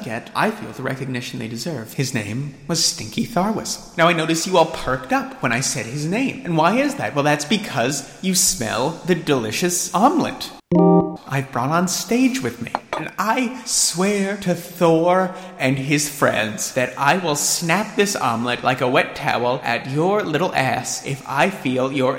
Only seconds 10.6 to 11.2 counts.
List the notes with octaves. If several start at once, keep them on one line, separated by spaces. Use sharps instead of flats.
F3 D#4 G4